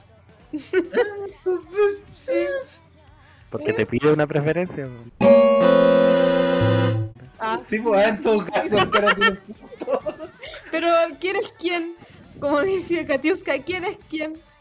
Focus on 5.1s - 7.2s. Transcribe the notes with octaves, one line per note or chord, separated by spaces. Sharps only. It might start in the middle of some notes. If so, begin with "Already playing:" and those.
A3 A#3 C#5 G#5
F3 C4 B4
A2